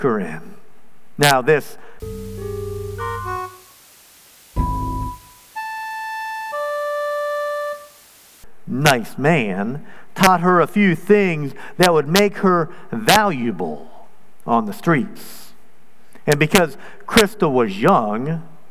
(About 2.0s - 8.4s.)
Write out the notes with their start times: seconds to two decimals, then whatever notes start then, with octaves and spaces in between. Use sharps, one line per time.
2.02 D1 G2 A4
2.38 G4 G#4
2.98 A#4 C6 D6 F#6
3.25 F#4
4.56 D1 G#1 C4 E4 B5
5.56 A5
6.52 D5